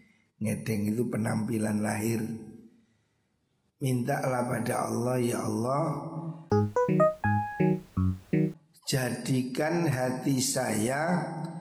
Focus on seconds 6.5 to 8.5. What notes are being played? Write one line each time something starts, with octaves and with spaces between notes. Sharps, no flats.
G#2 G#4
B4
D#3 F#3
D#5
G#2 G#5
D#3 F#3
F#2
D#3 F#3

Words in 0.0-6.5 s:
Ngedeng itu penampilan lahir. Mintalah pada Allah Ya Allah